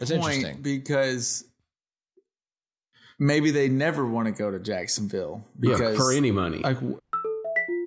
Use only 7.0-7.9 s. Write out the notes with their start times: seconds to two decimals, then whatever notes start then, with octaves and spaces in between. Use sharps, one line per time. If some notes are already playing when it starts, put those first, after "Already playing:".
7.13 E6
7.25 A4
7.45 E5
7.56 B6
7.68 F4